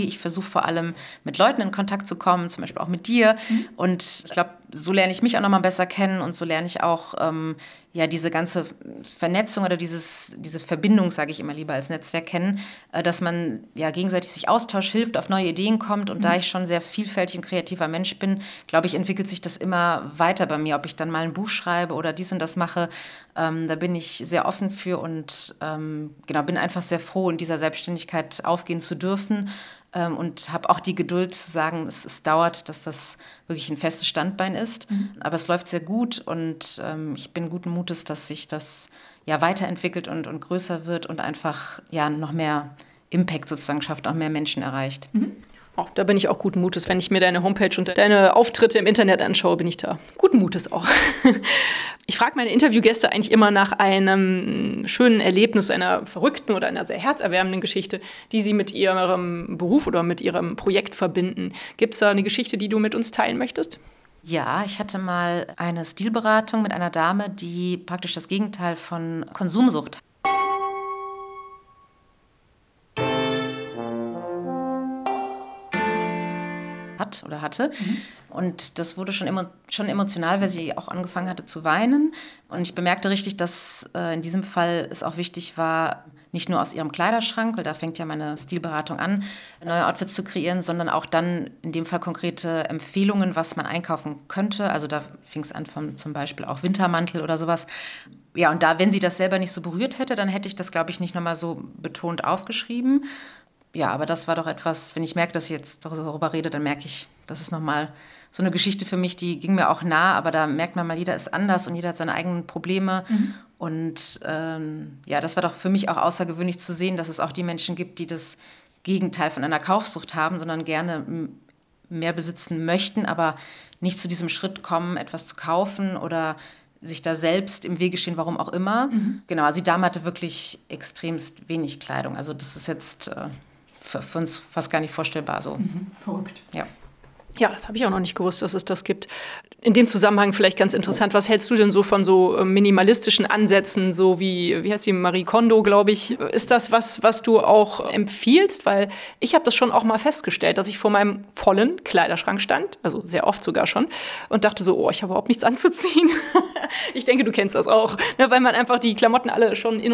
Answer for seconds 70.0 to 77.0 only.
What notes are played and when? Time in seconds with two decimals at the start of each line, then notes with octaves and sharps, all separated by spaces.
70.25 G4 C#6
72.98 C3 D#3 C4 A4
73.75 A#2
74.12 F3
74.45 C4
75.06 G4
75.73 F3 A3 D4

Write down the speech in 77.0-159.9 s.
hat oder hatte. Mhm. Und das wurde schon, emo schon emotional, weil sie auch angefangen hatte zu weinen. Und ich bemerkte richtig, dass äh, in diesem Fall es auch wichtig war, nicht nur aus ihrem Kleiderschrank, weil da fängt ja meine Stilberatung an, neue Outfits zu kreieren, sondern auch dann in dem Fall konkrete Empfehlungen, was man einkaufen könnte. Also da fing es an von zum Beispiel auch Wintermantel oder sowas. Ja, und da, wenn sie das selber nicht so berührt hätte, dann hätte ich das, glaube ich, nicht nochmal so betont aufgeschrieben. Ja, aber das war doch etwas, wenn ich merke, dass ich jetzt darüber rede, dann merke ich, das ist nochmal so eine Geschichte für mich, die ging mir auch nah, aber da merkt man mal, jeder ist anders und jeder hat seine eigenen Probleme. Mhm. Und ähm, ja, das war doch für mich auch außergewöhnlich zu sehen, dass es auch die Menschen gibt, die das Gegenteil von einer Kaufsucht haben, sondern gerne mehr besitzen möchten, aber nicht zu diesem Schritt kommen, etwas zu kaufen oder sich da selbst im Wege stehen, warum auch immer. Mhm. Genau, also die Dame hatte wirklich extremst wenig Kleidung. Also das ist jetzt äh, für, uns fast gar nicht vorstellbar so. Mhm. Verrückt. Ja. Ja, das habe ich auch noch nicht gewusst, dass es das gibt. In dem Zusammenhang vielleicht ganz interessant, was hältst du denn so von so äh, minimalistischen Ansätzen, so wie, wie heißt die, Marie Kondo, glaube ich. Ist das was, was du auch empfiehlst? Weil ich habe das schon auch mal festgestellt, dass ich vor meinem vollen Kleiderschrank stand, also sehr oft sogar schon, und dachte so, oh, ich habe überhaupt nichts anzuziehen. ich denke, du kennst das auch, ne, weil man einfach die Klamotten alle schon in-